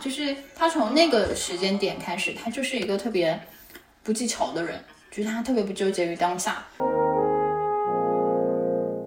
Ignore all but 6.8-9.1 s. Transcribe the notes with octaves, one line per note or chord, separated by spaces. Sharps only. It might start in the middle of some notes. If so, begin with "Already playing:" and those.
Already playing: D#2 D#3 C4 A#4
G#4
A#2 F3 G#3 C4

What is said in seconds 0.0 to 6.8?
就是他从那个时间点开始，他就是一个特别不记仇的人，就是他特别不纠结于当下。